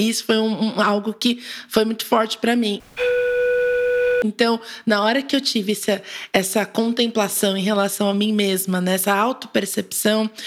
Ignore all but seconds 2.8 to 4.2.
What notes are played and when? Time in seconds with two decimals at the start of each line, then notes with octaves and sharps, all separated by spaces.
2.98 B4